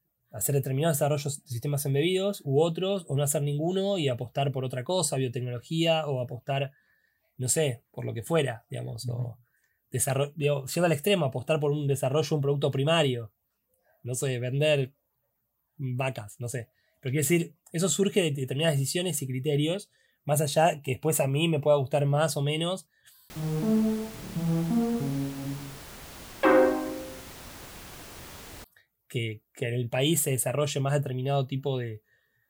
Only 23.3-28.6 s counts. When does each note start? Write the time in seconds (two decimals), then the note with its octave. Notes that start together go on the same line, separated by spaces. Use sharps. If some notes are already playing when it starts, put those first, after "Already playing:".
23.36 D#3
23.62 A3
24.14 D1
24.36 E3
24.70 A#3
25.00 C#3
26.43 C4 D#4 F#4 G4 C5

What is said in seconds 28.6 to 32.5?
que, en el país se desarrolle más determinado tipo de,